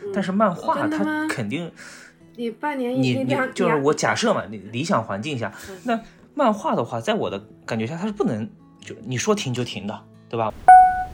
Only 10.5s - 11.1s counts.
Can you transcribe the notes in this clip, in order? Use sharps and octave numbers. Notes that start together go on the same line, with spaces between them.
F#5